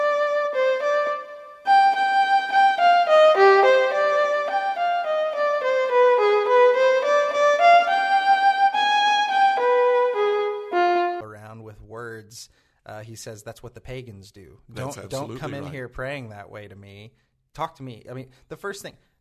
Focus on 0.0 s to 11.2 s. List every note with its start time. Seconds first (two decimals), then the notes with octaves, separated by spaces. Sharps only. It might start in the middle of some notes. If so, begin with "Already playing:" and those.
Already playing: D5
0.55 C5
0.83 D5
1.67 G5
1.96 G5
2.53 G5
2.80 F5
3.09 D#5
3.37 G4
3.65 C5
3.94 D5
4.50 G5
4.79 F5
5.07 D#5
5.36 D5
5.64 C5
5.92 B4
6.20 G#4
6.48 B4
6.76 C5
7.05 D5
7.33 D5
7.62 F5
7.90 G5
8.75 G#5
9.31 G5
9.60 B4
10.16 G#4
10.73 F4